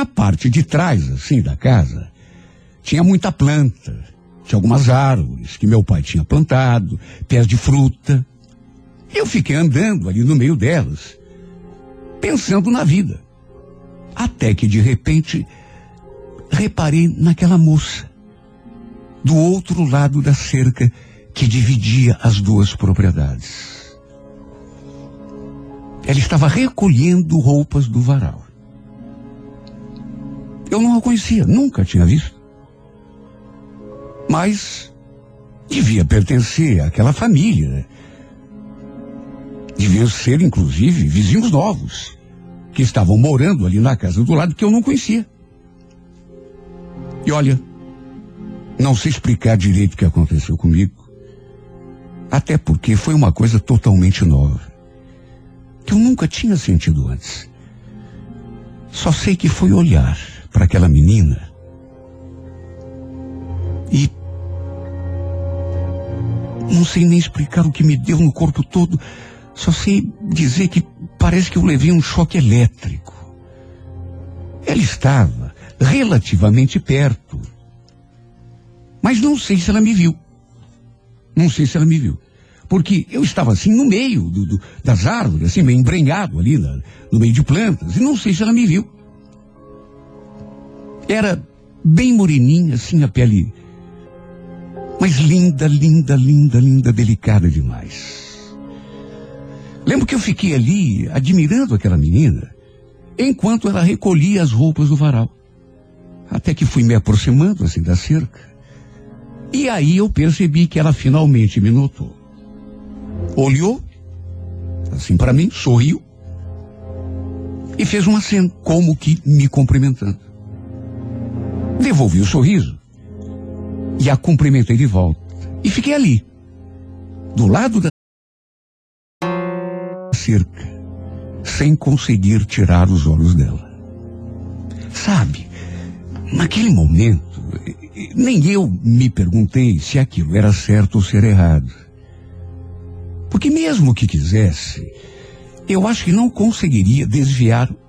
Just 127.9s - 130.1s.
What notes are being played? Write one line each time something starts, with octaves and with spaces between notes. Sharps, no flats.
F3 F#3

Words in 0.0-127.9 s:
parte de trás, assim, da casa, tinha muita planta. Tinha algumas árvores que meu pai tinha plantado, pés de fruta. Eu fiquei andando ali no meio delas, pensando na vida. Até que de repente reparei naquela moça do outro lado da cerca que dividia as duas propriedades. Ela estava recolhendo roupas do varal. Eu não a conhecia, nunca tinha visto. Mas devia pertencer àquela família. Deviam ser, inclusive, vizinhos novos, que estavam morando ali na casa do lado que eu não conhecia. E olha, não sei explicar direito o que aconteceu comigo. Até porque foi uma coisa totalmente nova. Que eu nunca tinha sentido antes. Só sei que foi olhar para aquela menina e não sei nem explicar o que me deu no corpo todo. Só sei dizer que parece que eu levei um choque elétrico. Ela estava relativamente perto. Mas não sei se ela me viu. Não sei se ela me viu. Porque eu estava assim no meio do- do- das árvores, assim, meio embrenhado ali, na- no meio de plantas, e não sei se ela me viu. Era bem moreninha, assim, a pele. Mas linda, linda, linda, linda, delicada demais. Lembro que eu fiquei ali admirando aquela menina, enquanto ela recolhia as roupas do varal. Até que fui me aproximando assim da cerca. E aí eu percebi que ela finalmente me notou. Olhou, assim para mim, sorriu e fez uma cena, como que me cumprimentando. Devolvi o sorriso e a cumprimentei de volta. E fiquei ali, do lado da